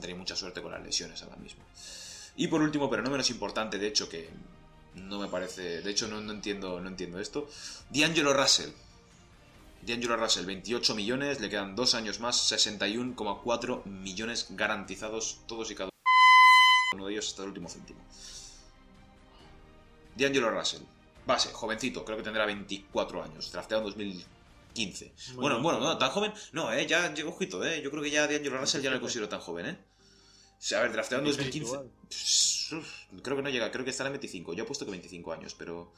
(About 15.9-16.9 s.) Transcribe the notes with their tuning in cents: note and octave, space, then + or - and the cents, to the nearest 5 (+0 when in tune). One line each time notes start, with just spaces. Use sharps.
B5 +45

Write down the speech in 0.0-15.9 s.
teniendo mucha suerte con las lesiones ahora mismo. Y por último, pero no menos importante, de hecho, que no me parece, de hecho no, no entiendo, no entiendo esto, D'Angelo Russell. D'Angelo Russell, 28 millones, le quedan dos años más, 61,4 millones garantizados, todos y cada